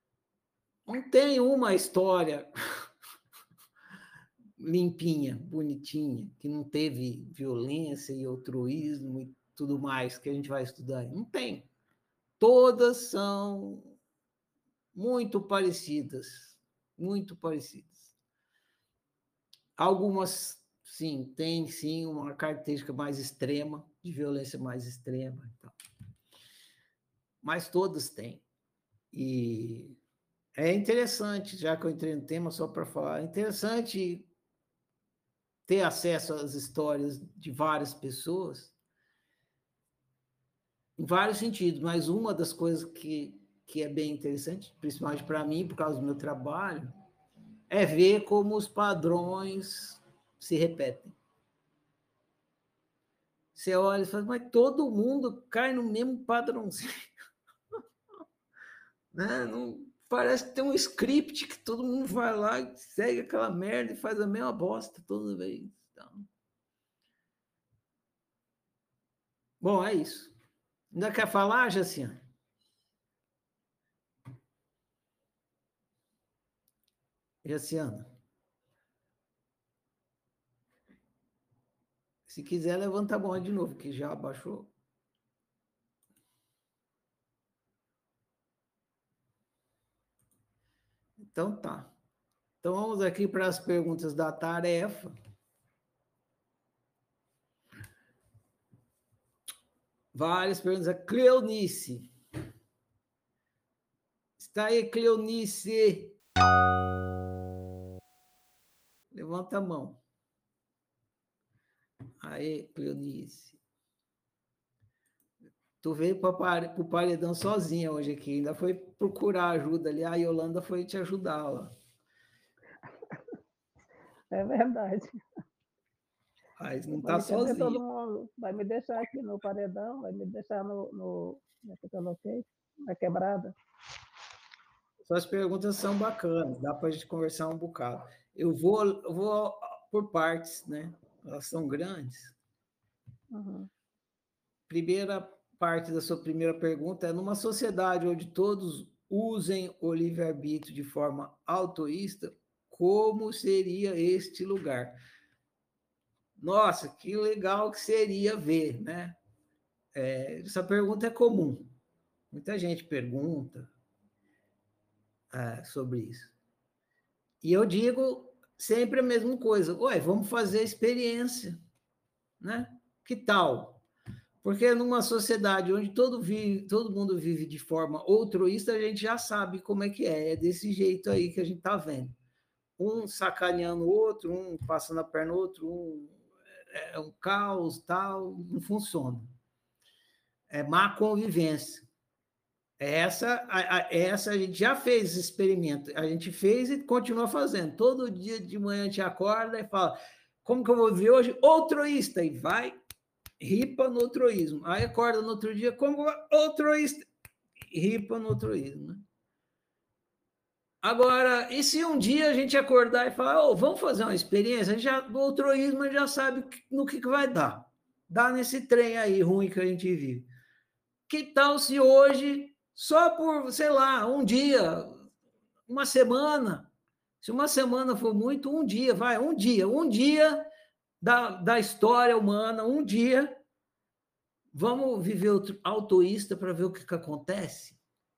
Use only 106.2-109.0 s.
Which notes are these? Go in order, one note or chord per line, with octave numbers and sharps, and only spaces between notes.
F#2 F#5 D#6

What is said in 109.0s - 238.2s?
Levanta a mão. Aí, Cleonice. Tu veio para o paredão sozinha hoje aqui, ainda foi procurar ajuda ali. A Yolanda foi te ajudar lá. É verdade. Mas não está sozinho. Todo mundo vai me deixar aqui no paredão, vai me deixar no. no como é que eu coloquei? Na quebrada. Suas perguntas são bacanas, dá para a gente conversar um bocado. Eu vou, eu vou por partes, né? Elas são grandes. Uhum. Primeira parte da sua primeira pergunta é: numa sociedade onde todos usem o livre-arbítrio de forma autoísta, como seria este lugar? Nossa, que legal que seria ver, né? É, essa pergunta é comum. Muita gente pergunta é, sobre isso. E eu digo sempre a mesma coisa. Ué, vamos fazer experiência, né? Que tal? Porque numa sociedade onde todo, vive, todo mundo vive de forma altruísta, a gente já sabe como é que é. É desse jeito aí que a gente está vendo. Um sacaneando o outro, um passando a perna no outro, um é, é um caos, tal, não funciona. É má convivência. Essa a, a, essa a gente já fez esse experimento. A gente fez e continua fazendo. Todo dia de manhã a gente acorda e fala: como que eu vou viver hoje? Altruísta. E vai ripa no altruísmo. Aí acorda no outro dia como altruísta, ripa no altruísmo. Né? Agora, e se um dia a gente acordar e falar, oh, vamos fazer uma experiência, já, do altruísmo já sabe no que, que vai dar. Dá nesse trem aí ruim que a gente vive. Que tal se hoje, só por, sei lá, um dia, uma semana, se uma semana for muito, um dia, vai, um dia, um dia da, da história humana, um dia, vamos viver autoísta para ver o que, que acontece?